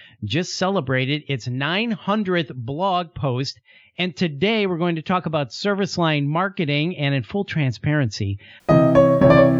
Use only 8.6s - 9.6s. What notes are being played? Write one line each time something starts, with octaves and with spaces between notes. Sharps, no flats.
C3 E3 D#5
C#5
C3 E3 C#5
D5
C#5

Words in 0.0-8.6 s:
just celebrated its 900th blog post. And today we're going to talk about service line marketing and in full transparency.